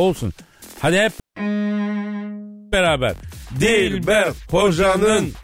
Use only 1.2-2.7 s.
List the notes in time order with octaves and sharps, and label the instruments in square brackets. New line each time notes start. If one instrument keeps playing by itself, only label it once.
[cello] G#3